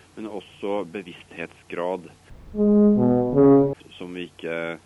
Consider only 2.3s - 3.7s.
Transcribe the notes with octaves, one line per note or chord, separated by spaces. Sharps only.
G#3
B2
C#3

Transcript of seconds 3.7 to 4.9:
som vi ikke